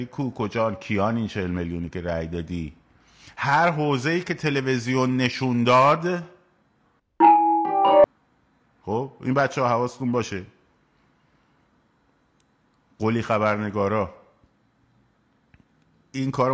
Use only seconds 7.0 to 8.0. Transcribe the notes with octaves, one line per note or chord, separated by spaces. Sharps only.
E4 G#5 A5
G4
D#4 C#5 D5 B5